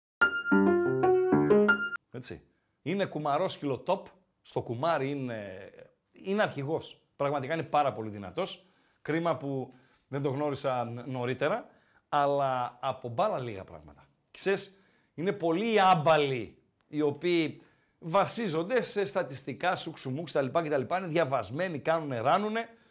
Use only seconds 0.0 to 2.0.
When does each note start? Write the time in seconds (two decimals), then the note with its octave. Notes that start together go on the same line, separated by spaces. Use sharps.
0.21 F6
0.52 G2
0.66 F4
0.86 C3
1.03 F#4
1.32 D2
1.50 G#3
1.68 F6